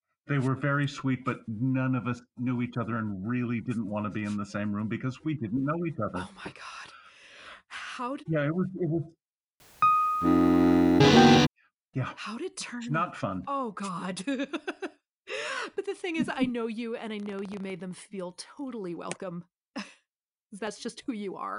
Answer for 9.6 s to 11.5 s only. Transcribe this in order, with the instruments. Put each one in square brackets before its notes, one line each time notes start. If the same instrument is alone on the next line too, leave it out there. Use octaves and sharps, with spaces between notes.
[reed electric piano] D#6
[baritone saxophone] F2 [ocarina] D#4
[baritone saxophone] F#2 [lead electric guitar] D3 B3 [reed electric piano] G#4
[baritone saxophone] E2 [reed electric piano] A#3 F#4 G5